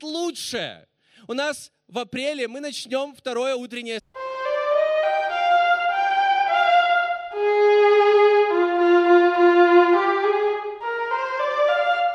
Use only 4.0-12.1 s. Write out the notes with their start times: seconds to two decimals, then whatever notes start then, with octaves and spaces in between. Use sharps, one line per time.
4.16 C5
4.45 D5
4.74 D#5
5.03 G5
5.32 F5
5.90 G5
6.49 F5
7.35 G#4
8.51 F4
8.79 F4
9.08 F4
9.38 F4
9.96 G4
10.24 G#4
10.82 A#4
11.11 C5
11.39 D5
11.69 F5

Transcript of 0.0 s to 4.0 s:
лучше. У нас в апреле мы начнем второе утреннее